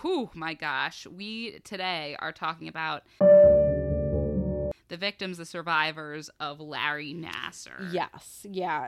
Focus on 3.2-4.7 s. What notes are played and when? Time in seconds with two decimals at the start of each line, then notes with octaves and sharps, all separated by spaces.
3.21 F#3 D5
3.43 D2
3.67 C#3
3.89 D2
4.12 D2
4.36 F#3